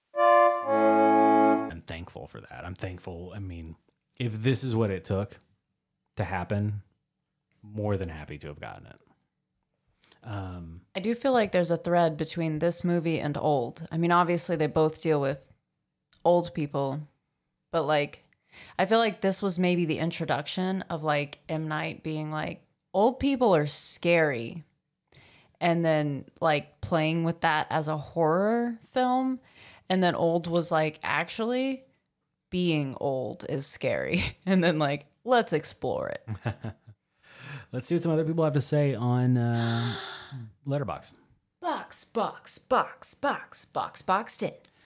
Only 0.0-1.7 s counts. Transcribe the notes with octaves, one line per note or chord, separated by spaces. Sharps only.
F4 D5
A2 C#4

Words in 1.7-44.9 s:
I'm thankful for that. I'm thankful. I mean, if this is what it took to happen, more than happy to have gotten it. Um, I do feel like there's a thread between this movie and old. I mean, obviously they both deal with old people, but like I feel like this was maybe the introduction of like M Night being like old people are scary. And then like playing with that as a horror film. And then old was like actually being old is scary. And then like let's explore it. Let's see what some other people have to say on uh, Letterboxd. box, box, box, box, box, boxed in.